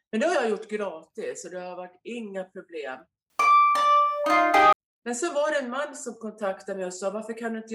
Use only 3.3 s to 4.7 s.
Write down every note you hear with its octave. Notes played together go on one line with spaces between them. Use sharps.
D6
D5
D#4 F4
D#4 G4 G#4 D#5